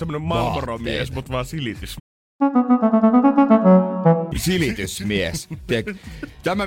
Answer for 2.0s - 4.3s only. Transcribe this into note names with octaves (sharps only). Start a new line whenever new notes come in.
C#4
B3
B3
A3
A3
A3
B3
C#4
C#4
A3
F#3
E3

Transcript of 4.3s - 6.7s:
Silitysmies. Tiedätkö, Tämä